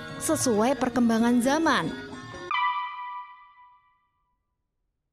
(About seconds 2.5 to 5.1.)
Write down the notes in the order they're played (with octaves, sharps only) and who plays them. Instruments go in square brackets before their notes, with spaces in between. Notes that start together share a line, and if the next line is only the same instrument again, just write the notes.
[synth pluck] B5 D6